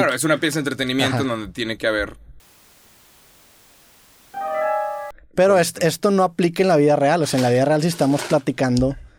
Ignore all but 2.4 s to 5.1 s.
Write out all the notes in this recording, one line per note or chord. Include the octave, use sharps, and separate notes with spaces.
G5
D#5
D5
E5
G#5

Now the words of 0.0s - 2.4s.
Claro, es una pieza de entretenimiento Ajá. en donde tiene que haber.